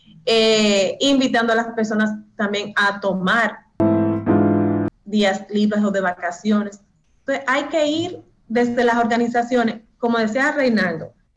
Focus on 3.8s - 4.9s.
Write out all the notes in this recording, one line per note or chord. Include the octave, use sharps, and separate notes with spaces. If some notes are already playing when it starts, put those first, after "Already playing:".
Already playing: G#2 E3 A3 C4 E4
G#2 E3 G#3 D4 F4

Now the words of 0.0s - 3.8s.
eh, invitando a las personas también a tomar